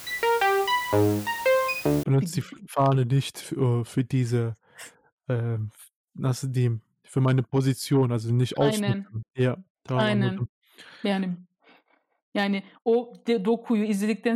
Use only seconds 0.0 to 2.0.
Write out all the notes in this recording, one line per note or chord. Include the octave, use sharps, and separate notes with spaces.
B6
A#4
G4
B5
G#2
A#5
C5
D#7
D2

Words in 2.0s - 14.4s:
benutze die Fahne nicht für, für diese, ähm, nasıl diyeyim, für meine Position, also nicht ausnutzen. Ja, tamam Aynen. anladım. Yani yani o de, dokuyu izledikten